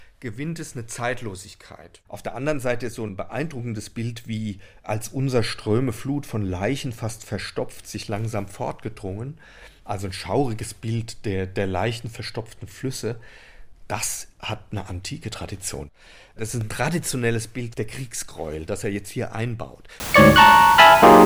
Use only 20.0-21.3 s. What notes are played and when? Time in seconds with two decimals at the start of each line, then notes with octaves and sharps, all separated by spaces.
20.14 D2 G#2 C#5 D5 C#7
20.36 A5 A#5 C#6 F#6
20.78 E5 G#5 A5 B5 F6
21.02 F#3 A#3 D#4 F4 G4 G#4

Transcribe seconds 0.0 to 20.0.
gewinnt es eine Zeitlosigkeit. Auf der anderen Seite ist so ein beeindruckendes Bild wie als unser Ströme Flut von Leichen fast verstopft sich langsam fortgedrungen. Also ein schauriges Bild der, der leichenverstopften Flüsse. Das hat eine antike Tradition. Das ist ein traditionelles Bild der Kriegsgräuel, das er jetzt hier einbaut.